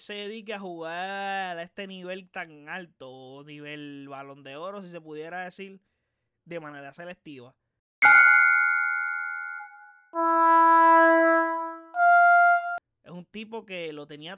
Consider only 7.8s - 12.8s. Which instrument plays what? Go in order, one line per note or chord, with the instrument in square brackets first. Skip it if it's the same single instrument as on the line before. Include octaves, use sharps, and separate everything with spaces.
[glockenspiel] G#5 F6 F#6 C7 C#7
[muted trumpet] E4
F5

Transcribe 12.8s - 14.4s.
Es un tipo que lo tenía